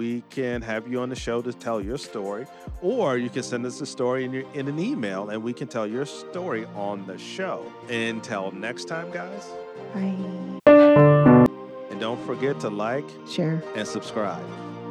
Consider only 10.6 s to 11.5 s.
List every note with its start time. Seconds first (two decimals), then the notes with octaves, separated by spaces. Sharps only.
10.67 D4
10.96 D3
11.26 B2